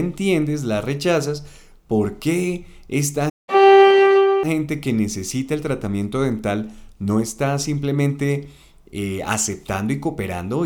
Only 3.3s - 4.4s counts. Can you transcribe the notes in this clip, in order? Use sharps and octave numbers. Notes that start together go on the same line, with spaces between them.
G4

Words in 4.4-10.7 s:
gente que necesita el tratamiento dental no está simplemente eh, aceptando y cooperando